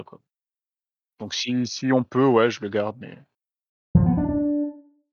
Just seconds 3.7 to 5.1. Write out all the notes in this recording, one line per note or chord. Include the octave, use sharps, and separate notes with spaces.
F3
B3
D4
D4